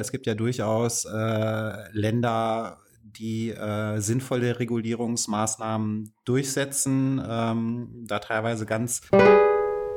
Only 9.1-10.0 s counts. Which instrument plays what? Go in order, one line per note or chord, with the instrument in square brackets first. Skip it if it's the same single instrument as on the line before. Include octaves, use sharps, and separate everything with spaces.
[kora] G3
B4
G#4